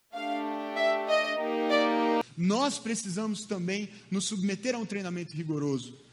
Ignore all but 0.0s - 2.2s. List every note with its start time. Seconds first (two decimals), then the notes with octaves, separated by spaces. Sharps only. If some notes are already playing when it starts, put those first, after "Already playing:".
0.14 A3 D4 G4 F5
0.76 E5
1.08 D#5
1.39 A#3 D#4 G4
1.70 D5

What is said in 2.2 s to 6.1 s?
Nós precisamos também nos submeter a um treinamento rigoroso